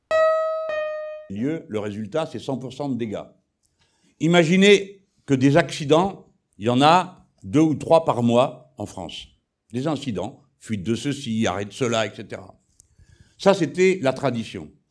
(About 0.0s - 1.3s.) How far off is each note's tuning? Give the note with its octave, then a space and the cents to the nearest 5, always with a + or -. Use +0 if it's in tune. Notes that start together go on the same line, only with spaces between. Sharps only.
D#5 +40
D#5 -25